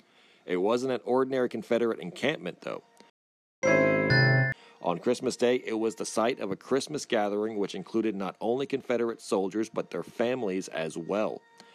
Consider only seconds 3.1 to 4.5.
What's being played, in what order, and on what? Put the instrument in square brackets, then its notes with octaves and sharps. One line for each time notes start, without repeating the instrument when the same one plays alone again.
[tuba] G#1 [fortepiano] C#4 E4 C5 [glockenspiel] G#6 C7
[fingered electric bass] C3 [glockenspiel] F#6 A6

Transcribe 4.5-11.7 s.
On Christmas Day, it was the site of a Christmas gathering which included not only Confederate soldiers but their families as well.